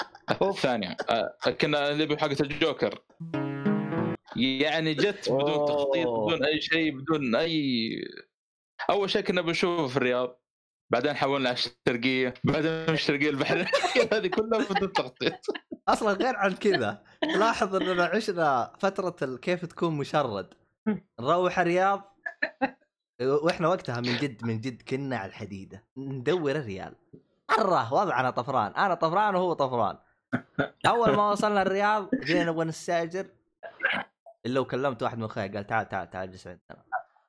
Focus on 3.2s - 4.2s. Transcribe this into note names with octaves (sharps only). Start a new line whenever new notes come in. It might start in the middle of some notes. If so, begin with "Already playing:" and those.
Already playing: E3
C#3 D#4
D#3 G#3
E3
A2 F#3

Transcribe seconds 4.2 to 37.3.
يعني جت بدون. تخطيط بدون أي شيء بدون أي أول شيء كنا بنشوفه في الرياض بعدين حولنا على الشرقية بعدين من الشرقية البحريه هذه كلها بدون تخطيط. أصلا غير عن كذا لاحظ إننا عشنا فترة كيف تكون مشرد. نروح الرياض وإحنا وقتها من جد من جد كنا على الحديدة ندور الريال مرة وضعنا طفران أنا طفران وهو طفران. أول ما وصلنا الرياض جينا نبغى نستأجر. إلا وكلمت واحد من أخويا قال تعال تعال تعال اجلس عندنا.